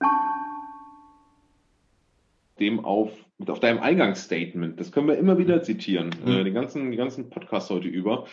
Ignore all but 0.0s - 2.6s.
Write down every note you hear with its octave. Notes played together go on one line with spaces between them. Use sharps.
C#4 D4 A5 C#6